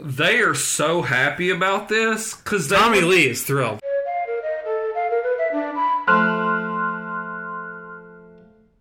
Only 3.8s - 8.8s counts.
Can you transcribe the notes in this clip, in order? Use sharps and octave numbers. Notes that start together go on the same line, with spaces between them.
C#5
F5
A#4
D#5
A4
F5
A#4
B4
E5
D4
B5
F3 A3 C6 F6 F#6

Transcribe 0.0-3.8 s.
They are so happy about this because Tommy Lee is thrilled.